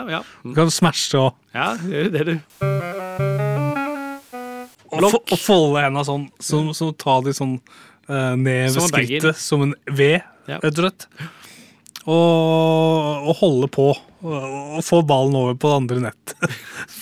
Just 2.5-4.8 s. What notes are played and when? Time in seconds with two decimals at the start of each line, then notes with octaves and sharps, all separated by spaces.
2.61 C#3 G3
2.81 F3
2.93 G3
2.99 F#3
3.19 C#3 G3
3.38 G#3
3.57 D4
3.75 C#4
3.87 D4
3.95 C#4
4.33 B3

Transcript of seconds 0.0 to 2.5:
Ja. Ja, du kan smashe og, ja gjør det, du.